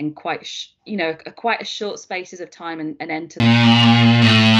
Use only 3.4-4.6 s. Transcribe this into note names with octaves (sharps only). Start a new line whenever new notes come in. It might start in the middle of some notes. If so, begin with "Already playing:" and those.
Already playing: A#2
A2